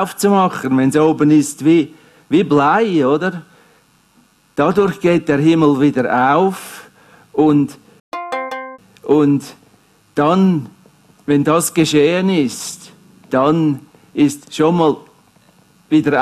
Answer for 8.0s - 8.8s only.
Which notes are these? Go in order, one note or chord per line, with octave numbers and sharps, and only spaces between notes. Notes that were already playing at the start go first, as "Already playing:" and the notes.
F4
C4
C4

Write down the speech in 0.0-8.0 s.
aufzumachen, wenn es oben ist wie wie Blei, oder? Dadurch geht der Himmel wieder auf und,